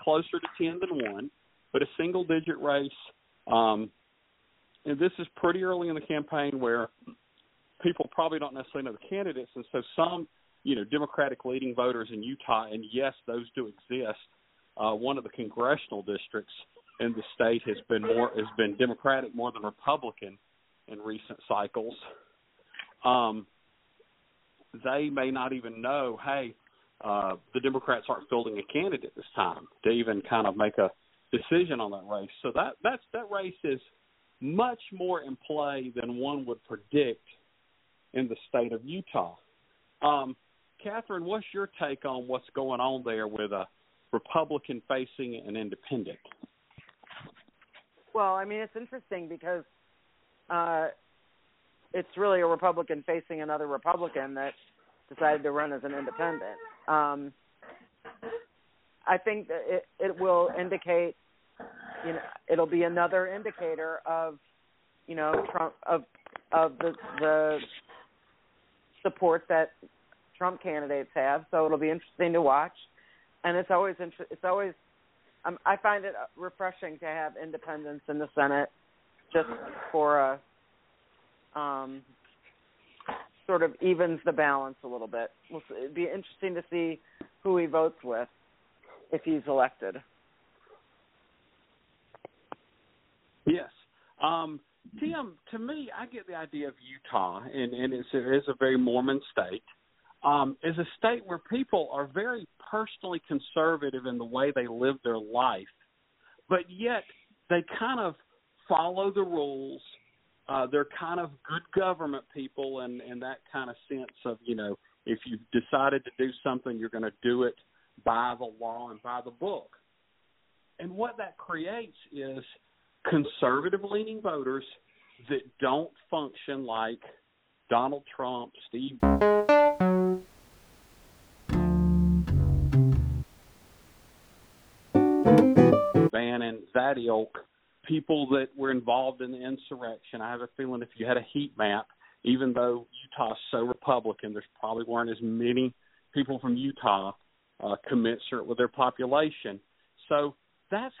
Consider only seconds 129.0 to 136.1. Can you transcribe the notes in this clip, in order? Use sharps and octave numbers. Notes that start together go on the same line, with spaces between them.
C#2
G#3
D4
F#3
D2 F3
F1 C#2
C3 C#4
D2 B2
D4 F#4
D2 D3 D#3 A#3 A4 B4
C4
B2 E3 G3 B3 F#4
D5
D3 E3 F#4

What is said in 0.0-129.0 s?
closer to 10 than 1, but a single digit race. Um, and this is pretty early in the campaign where people probably don't necessarily know the candidates, and so some, you know, Democratic leading voters in Utah, and yes, those do exist. Uh, one of the congressional districts in the state has been more has been Democratic more than Republican in recent cycles. Um, they may not even know, hey, uh, the Democrats aren't fielding a candidate this time to even kind of make a decision on that race. So that that's that race is much more in play than one would predict in the state of Utah. Um, Catherine, what's your take on what's going on there with a Republican facing an independent? Well, I mean, it's interesting because uh, it's really a Republican facing another Republican that decided to run as an independent. Um, I think that it, it will indicate, you know, it'll be another indicator of, you know, Trump of of the the support that Trump candidates have. So it'll be interesting to watch, and it's always inter- it's always um, I find it refreshing to have independents in the Senate, just for a um, sort of evens the balance a little bit. It'd be interesting to see who he votes with if he's elected. Yes. Um, Tim, to me, I get the idea of Utah, and, and it's, it is a very Mormon state, um, is a state where people are very personally conservative in the way they live their life, but yet they kind of follow the rules uh, they're kind of good government people and and that kind of sense of you know if you've decided to do something you're going to do it by the law and by the book and what that creates is conservative leaning voters that don't function like Donald Trump, Steve